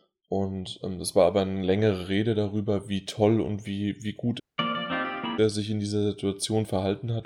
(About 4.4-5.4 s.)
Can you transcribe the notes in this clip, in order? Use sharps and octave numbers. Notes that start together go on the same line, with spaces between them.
F3 A#3 D5
D5
C4 D#4 F4 G4
G4
A#3 E4 G#4 B5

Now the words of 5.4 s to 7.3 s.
er sich in dieser Situation verhalten hat.